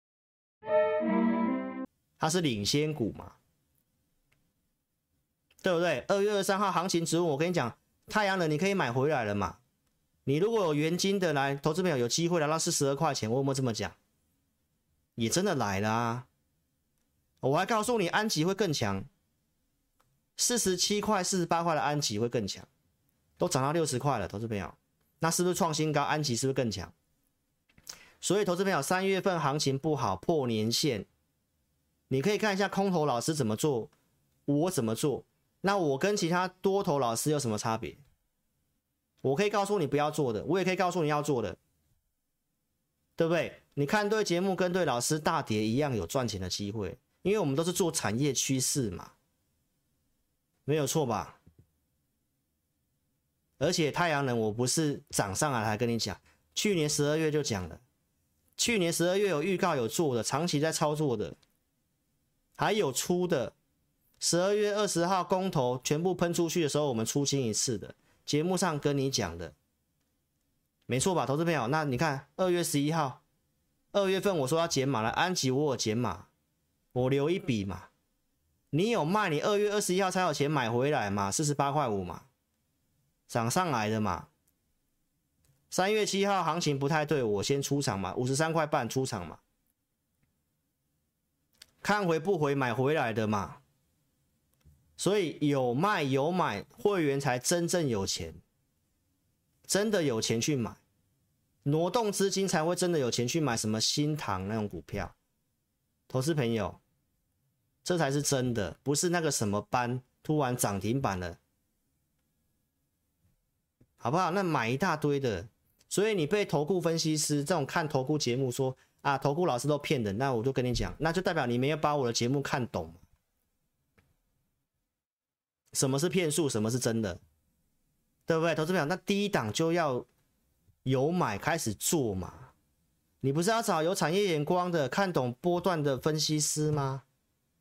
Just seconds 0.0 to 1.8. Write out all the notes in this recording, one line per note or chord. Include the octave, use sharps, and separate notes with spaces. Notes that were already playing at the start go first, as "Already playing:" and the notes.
A4 D#5
G3 A#3 E4
C4